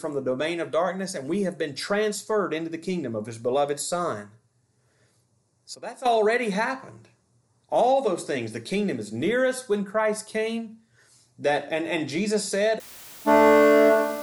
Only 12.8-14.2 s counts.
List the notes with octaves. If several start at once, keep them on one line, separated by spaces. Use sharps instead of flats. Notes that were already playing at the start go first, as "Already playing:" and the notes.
A3 D4